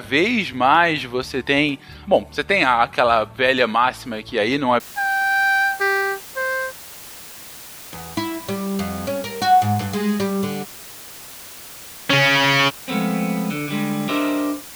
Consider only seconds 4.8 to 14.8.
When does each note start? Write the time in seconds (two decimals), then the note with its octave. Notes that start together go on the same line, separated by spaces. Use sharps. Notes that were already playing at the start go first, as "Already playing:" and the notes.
4.97 G5
5.80 G4
6.36 C5
7.93 E2
8.17 E4
8.49 G3
8.79 F2
9.07 C#4
9.24 A#4
9.42 F#4
9.62 G#2
9.79 G2
9.93 G#3
10.20 G3
10.43 D3
12.10 C#3 C#4
12.88 F3 G#3 A3 B3 C4
13.50 D3
13.68 D3 G3 G#3
14.09 D4 G4 A#4 C5 D#5 E5